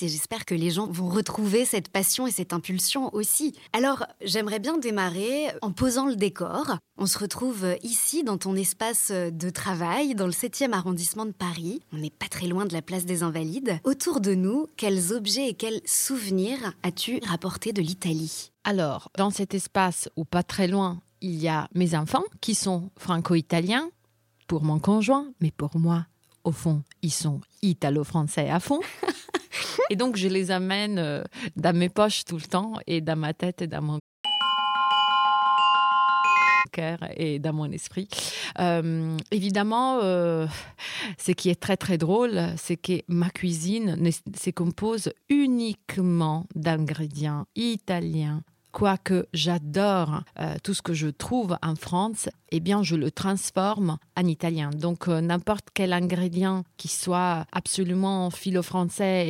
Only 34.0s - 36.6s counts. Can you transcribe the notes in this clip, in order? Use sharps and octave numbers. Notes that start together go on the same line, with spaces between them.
G#5 F#7
C6 F6 F#7
G#5
C6 F6
G#5 F#7
C6 F6
G#5
C6 F6
C6 F7
F6
C6
F6
C6 D#7
C7
F6
A#6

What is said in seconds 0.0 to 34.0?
et j'espère que les gens vont retrouver cette passion et cette impulsion aussi. Alors, j'aimerais bien démarrer en posant le décor. On se retrouve ici dans ton espace de travail, dans le 7e arrondissement de Paris. On n'est pas très loin de la place des Invalides. Autour de nous, quels objets et quels souvenirs as-tu rapporté de l'Italie? Alors, dans cet espace, ou pas très loin, il y a mes enfants qui sont franco-italiens pour mon conjoint, mais pour moi, au fond, ils sont italo-français à fond. Et donc, je les amène euh, dans mes poches tout le temps, et dans ma tête, et dans mon